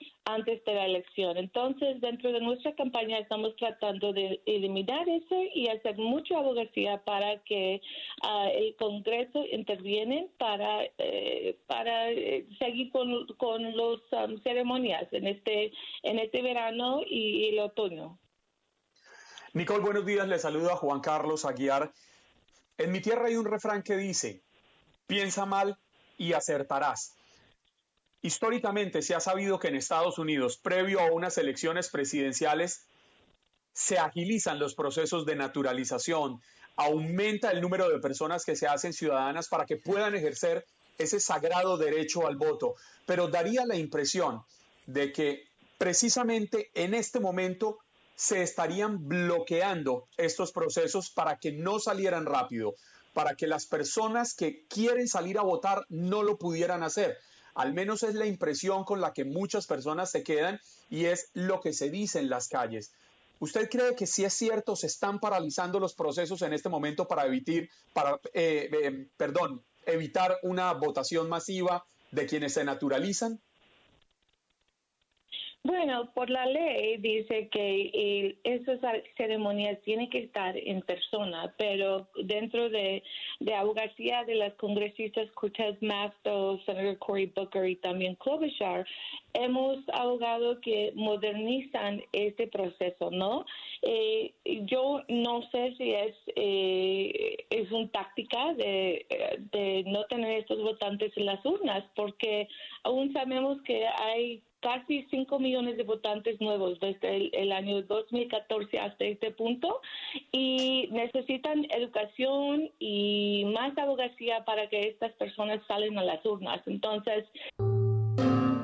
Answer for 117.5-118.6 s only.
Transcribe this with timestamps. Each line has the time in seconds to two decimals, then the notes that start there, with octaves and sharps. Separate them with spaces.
117.59 A2 G4
118.18 F2 A#2 D3 C4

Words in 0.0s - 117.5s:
antes de la elección. Entonces, dentro de nuestra campaña estamos tratando de eliminar eso y hacer mucha abogacía para que ah, el Congreso interviene para eh, para eh, seguir con, con los um, ceremonias en este en este verano y, el otoño. Nicole, buenos días. Le saluda Juan Carlos Aguiar. En mi tierra hay un refrán que dice, piensa mal y acertarás. Históricamente se ha sabido que en Estados Unidos, previo a unas elecciones presidenciales, se agilizan los procesos de naturalización, aumenta el número de personas que se hacen ciudadanas para que puedan ejercer ese sagrado derecho al voto. Pero daría la impresión de que precisamente en este momento se estarían bloqueando estos procesos para que no salieran rápido, para que las personas que quieren salir a votar no lo pudieran hacer. Al menos es la impresión con la que muchas personas se quedan y es lo que se dice en las calles. ¿Usted cree que si es cierto se están paralizando los procesos en este momento para evitar, para, eh, eh, perdón, evitar una votación masiva de quienes se naturalizan? Bueno, por la ley dice que eh, esas ceremonias tienen que estar en persona, pero dentro de, abogacía de las congresistas Cortez Masto, Senator Cory Booker y también Klobuchar, hemos abogado que modernizan este proceso, ¿no? Eh, yo no sé si es, eh, es una táctica de, de no tener estos votantes en las urnas, porque aún sabemos que hay casi 5 millones de votantes nuevos desde el, año 2014 hasta este punto y necesitan educación y más abogacía para que estas personas salen a las urnas. Entonces,